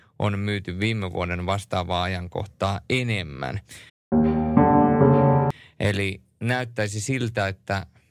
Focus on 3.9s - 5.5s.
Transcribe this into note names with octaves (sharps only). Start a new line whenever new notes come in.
D#2
D3
C#3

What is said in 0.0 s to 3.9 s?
on myyty viime vuoden vastaavaa ajankohtaa enemmän.